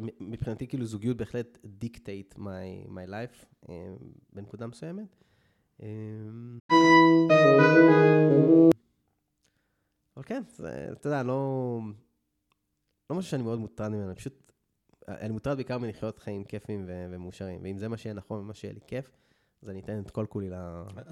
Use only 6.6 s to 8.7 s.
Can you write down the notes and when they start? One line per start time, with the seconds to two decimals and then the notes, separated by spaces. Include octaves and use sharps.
6.71 E3 B5
7.30 D#3 D#5
7.44 C#3
7.59 D#3 B4
7.74 E3
7.88 D#3 G#4
8.30 C#3
8.38 D#3
8.47 E3